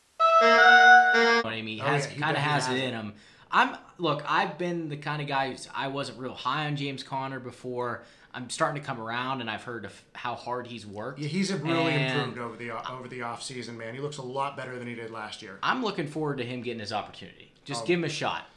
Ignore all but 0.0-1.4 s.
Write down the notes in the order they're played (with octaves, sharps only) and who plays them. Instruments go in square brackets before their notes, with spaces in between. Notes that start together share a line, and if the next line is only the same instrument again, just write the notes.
[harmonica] E5
A#3
F#5
A#3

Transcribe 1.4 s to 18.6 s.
what I mean? He Oh, has yeah, kind of has has it it. in him. I'm look. I've been the kind of guy who's I wasn't real high on James Conner before. I'm starting to come around, and I've heard of how hard he's worked. Yeah, he's really And improved over the over the off season, man. He looks a lot better than he did last year. I'm looking forward to him getting his opportunity. Just Oh. give him a shot.